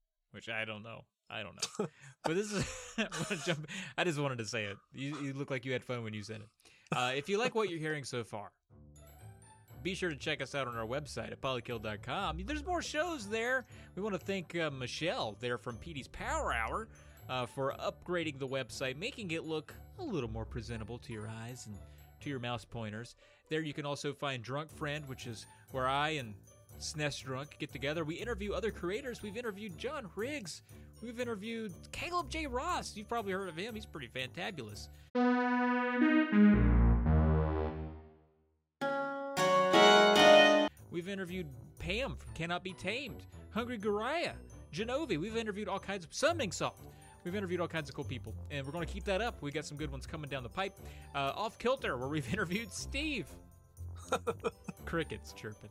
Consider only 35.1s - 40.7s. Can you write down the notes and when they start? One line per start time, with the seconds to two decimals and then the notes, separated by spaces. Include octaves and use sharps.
35.15 B3
36.01 D#4
36.32 G#3
36.54 A#1
37.05 D#2
38.81 C#4
39.37 F#3 F#4 C#5
39.73 G#3 A#4 E5 F#5
40.16 D4 D#4 F4 D#5 F#5